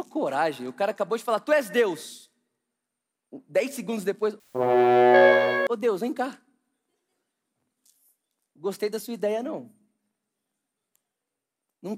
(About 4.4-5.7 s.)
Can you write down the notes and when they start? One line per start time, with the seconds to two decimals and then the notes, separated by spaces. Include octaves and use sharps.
4.56 B2
5.13 C#5